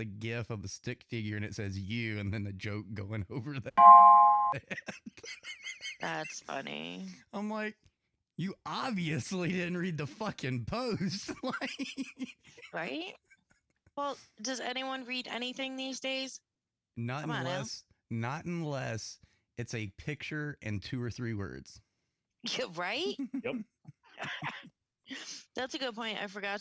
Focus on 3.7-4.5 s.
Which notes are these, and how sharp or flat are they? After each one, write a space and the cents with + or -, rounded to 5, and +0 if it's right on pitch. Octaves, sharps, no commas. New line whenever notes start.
F5 +0 G#5 +0 C6 +5